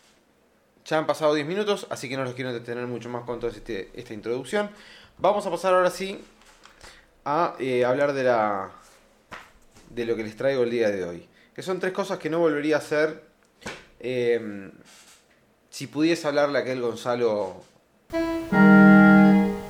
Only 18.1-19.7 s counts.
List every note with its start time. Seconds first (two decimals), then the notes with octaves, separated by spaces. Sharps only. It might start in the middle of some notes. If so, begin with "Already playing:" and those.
18.13 E4
18.52 D#3 G3 G#4 A#4